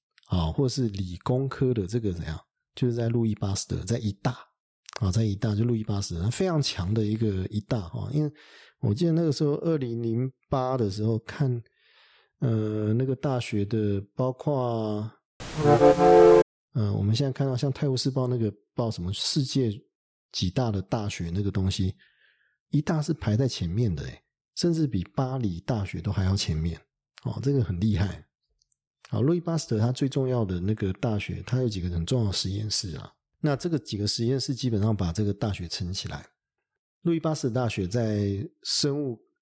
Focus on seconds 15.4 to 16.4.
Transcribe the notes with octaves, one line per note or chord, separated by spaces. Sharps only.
D#3
A#2 D3
D3 F3
D3 F3